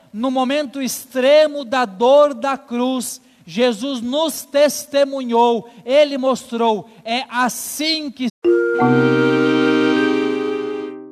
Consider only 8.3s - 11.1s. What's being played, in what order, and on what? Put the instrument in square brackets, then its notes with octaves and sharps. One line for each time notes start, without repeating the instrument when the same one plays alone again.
[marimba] F4 [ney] A#4
[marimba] C3 B3 F#5 [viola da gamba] C4 D#4 G4
[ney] G#4 [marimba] G6